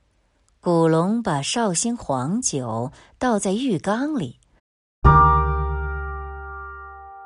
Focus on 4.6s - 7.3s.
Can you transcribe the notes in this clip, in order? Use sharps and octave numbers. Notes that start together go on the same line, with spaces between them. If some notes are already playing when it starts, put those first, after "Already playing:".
C#2 D3 D#3 G4 A#4 D6